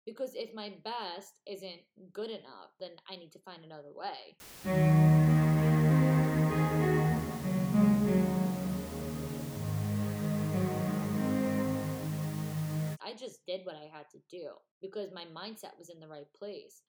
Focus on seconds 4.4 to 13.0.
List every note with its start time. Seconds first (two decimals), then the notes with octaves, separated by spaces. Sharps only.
4.64 D#2 D#3 F#3
5.27 A#3
5.57 A#3
5.89 C4
6.50 G#4
6.81 F#4
7.12 D#2 C#3 A#3
7.43 F#3
7.74 G#3
8.05 F#3
9.60 G#2 D#3
10.53 F#3
10.84 G#3
11.14 C4
12.07 G#2 D#3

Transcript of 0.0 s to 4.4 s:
Because if my best isn't good enough, then I need to find another way.